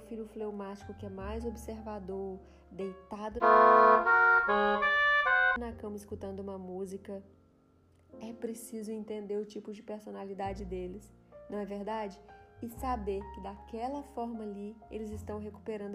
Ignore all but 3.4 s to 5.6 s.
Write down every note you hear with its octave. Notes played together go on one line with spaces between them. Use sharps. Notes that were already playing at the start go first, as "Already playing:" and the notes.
A3 B3 F4
F#4 A#4
G#3 C#5
D5 D6
C5 F#5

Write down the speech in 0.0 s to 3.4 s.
filho fleumático que é mais observador, deitado